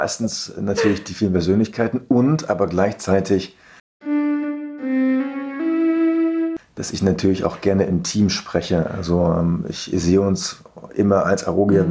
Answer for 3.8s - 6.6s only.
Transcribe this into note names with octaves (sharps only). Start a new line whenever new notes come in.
D4
C4
C#4
E4